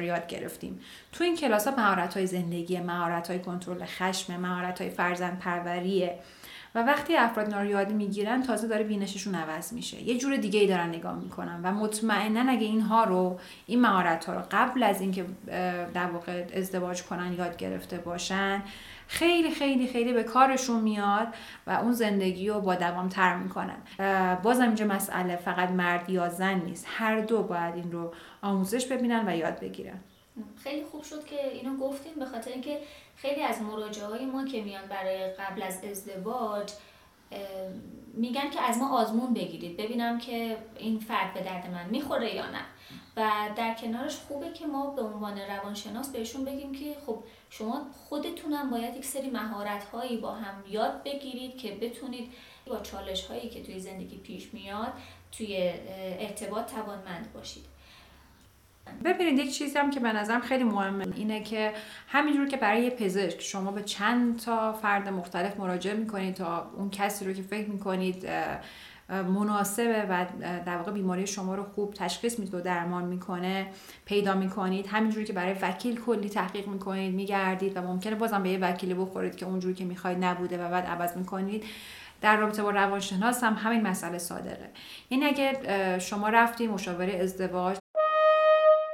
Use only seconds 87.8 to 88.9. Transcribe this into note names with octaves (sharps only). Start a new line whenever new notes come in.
D#5